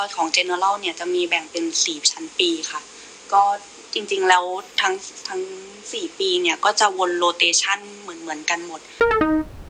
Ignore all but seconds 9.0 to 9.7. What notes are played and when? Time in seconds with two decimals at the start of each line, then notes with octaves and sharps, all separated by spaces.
9.01 A#4
9.11 A4
9.21 D#4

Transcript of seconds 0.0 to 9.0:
ของ general เนี่ยจะมีแบ่งเป็นสี่ชั้นปีค่ะ ก็จริงๆ แล้วทั้งทั้ง สี่ปีเนี่ยก็จะวน rotation เหมือนเหมือนกันหมด